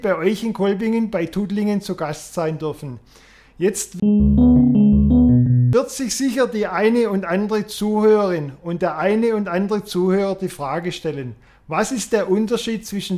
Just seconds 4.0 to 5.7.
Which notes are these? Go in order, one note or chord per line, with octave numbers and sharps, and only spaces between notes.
G#3
D2
B3
C#3
G#3
D2
B3
B2
B2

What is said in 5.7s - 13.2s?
wird sich sicher die eine und andere Zuhörerin und der eine und andere Zuhörer die Frage stellen, was ist der Unterschied zwischen